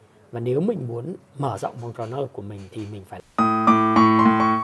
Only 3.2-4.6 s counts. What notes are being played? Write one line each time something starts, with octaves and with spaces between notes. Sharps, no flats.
A2 D#6
A2 D6
A2 C#6
C6
A2
C#6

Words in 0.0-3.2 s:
Và nếu mình muốn mở rộng vòng tròn năng lực của mình thì mình phải